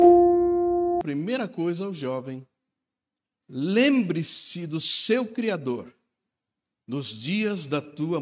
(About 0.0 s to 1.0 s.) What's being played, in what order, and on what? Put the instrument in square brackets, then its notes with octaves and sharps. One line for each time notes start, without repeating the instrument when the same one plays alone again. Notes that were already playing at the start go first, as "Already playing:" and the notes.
Already playing: [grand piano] F4